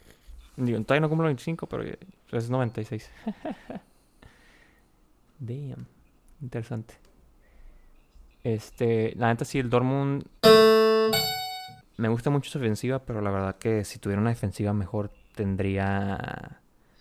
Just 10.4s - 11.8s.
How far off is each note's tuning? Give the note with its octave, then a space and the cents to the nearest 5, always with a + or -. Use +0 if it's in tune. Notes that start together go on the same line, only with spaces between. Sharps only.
A3 +5
F#5 +15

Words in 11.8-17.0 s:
me gusta mucho su ofensiva, pero la verdad que si tuviera una defensiva mejor tendría...